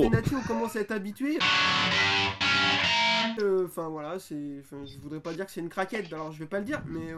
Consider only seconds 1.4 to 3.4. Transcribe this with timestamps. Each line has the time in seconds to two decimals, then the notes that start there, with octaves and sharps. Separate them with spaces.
1.42 D3 F#3
1.92 G2
2.41 G2 C#4
2.84 A3 A#5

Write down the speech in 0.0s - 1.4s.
Fenati, on commence à être habitué.